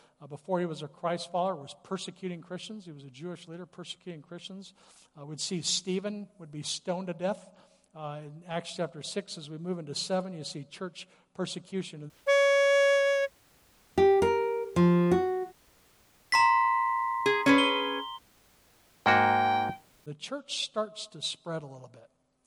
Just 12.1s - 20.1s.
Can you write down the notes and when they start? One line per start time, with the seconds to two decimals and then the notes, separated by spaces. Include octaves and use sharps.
12.27 C#5
13.98 G4
14.22 A#4
14.76 F3
15.11 F#4
16.32 A#5 C6 B6
17.26 G#4
17.46 C#4 G#4 B4
17.58 G7
19.06 G#2 A#3 F#4 G5